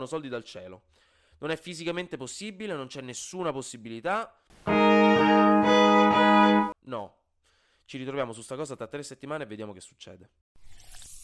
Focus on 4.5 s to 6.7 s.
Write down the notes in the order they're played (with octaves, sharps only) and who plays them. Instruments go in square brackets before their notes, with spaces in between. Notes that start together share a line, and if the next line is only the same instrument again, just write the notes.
[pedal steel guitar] G#3 D#4 G#4 [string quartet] A#4
[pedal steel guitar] G#3 D#4 G#4
[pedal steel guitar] G#3 D#4 G#4 [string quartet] B4
[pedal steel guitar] G#3 D#4 G#4 [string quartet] B4